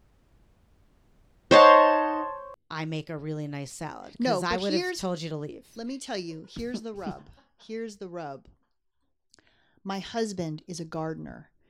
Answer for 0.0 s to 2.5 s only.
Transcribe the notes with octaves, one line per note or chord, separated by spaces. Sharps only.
D#4 C5 C#5 D#5 F#5 A5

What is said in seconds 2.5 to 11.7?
I make a really nice salad. No, I would have told you to leave. Let me tell you, here's the rub. here's the rub. My husband is a gardener.